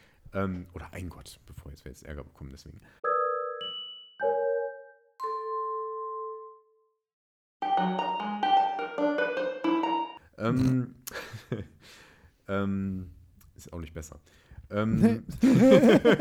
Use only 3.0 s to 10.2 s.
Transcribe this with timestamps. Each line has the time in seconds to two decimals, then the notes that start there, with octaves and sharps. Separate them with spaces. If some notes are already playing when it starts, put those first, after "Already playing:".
3.04 A#4 B4 D5 D#6 E6 G#6
3.61 F#7
4.20 A#4 C#5 G#5 G6
5.20 A4 C6
7.62 G4
7.77 F#3
7.99 A#5
8.20 G#3
8.43 G4
8.57 A5
8.79 A#4
8.98 D4
9.18 B4
9.37 C5
9.64 E4
9.83 A#5